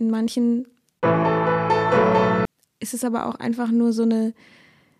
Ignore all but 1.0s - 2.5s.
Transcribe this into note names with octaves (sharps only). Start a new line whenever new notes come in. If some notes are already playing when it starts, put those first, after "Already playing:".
A1 A2 E3 B4
A4
B4
A4
B1 A2 F#3 A3 B4
A4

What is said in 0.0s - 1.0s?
In manchen